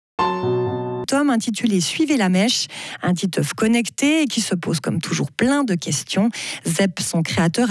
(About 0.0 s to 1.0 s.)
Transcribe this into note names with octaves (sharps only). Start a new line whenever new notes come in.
F#3 A5 C6
B2
B2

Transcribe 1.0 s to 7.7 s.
tome intitulé Suivez la mèche. Un Titeuf connecté et qui se pose comme toujours plein de questions. Zep, son créateur,